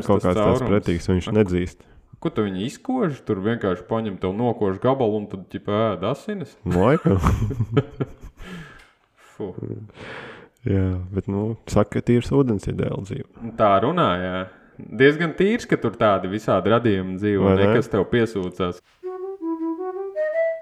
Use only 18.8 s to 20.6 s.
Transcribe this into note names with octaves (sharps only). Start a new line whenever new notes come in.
F#4
G4
E4
E4
F#4
G4
D#5
E5